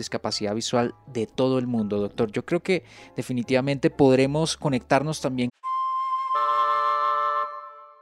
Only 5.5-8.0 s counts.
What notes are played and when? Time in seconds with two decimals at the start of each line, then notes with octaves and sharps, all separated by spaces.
5.64 C6
6.35 A4 D5